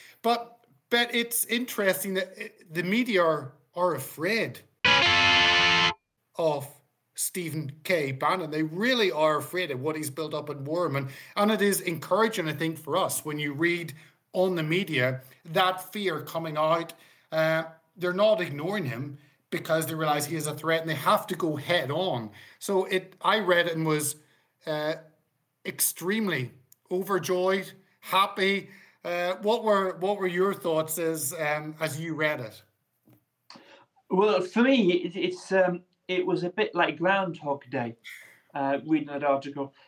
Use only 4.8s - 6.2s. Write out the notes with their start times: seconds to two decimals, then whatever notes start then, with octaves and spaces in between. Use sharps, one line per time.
4.86 C#4 B4
5.02 F4 A4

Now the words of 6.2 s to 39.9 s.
of Stephen K. Bannon. They really are afraid of what he's built up in War Room. And it is encouraging, I think, for us when you read on the media that fear coming out. Uh, they're not ignoring him because they realize he is a threat and they have to go head on. So it, I read it and was uh, extremely overjoyed, happy. Uh, what were what were your thoughts as um, as you read it? Well, for me, it, it's um, it was a bit like Groundhog Day, uh, reading that article.